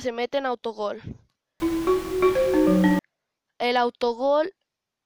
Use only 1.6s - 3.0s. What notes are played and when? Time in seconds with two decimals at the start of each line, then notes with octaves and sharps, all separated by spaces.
1.62 E4
1.87 F#4
2.22 F#4
2.35 C5
2.54 D#4
2.67 F#3
2.84 D4